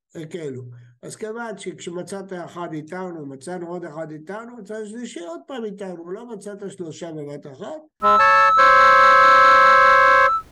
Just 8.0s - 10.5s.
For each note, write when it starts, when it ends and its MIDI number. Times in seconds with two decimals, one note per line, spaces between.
8.03 8.16 56
8.03 10.36 88
8.19 8.49 73
8.19 8.49 81
8.58 10.26 72
8.58 10.26 73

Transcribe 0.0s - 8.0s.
הקלו. אז כיוון שכשמצאת אחד איתנו, מצאנו עוד אחד איתנו, מצאנו שלישי עוד פעם איתנו, לא מצאת שלושה בבת אחת,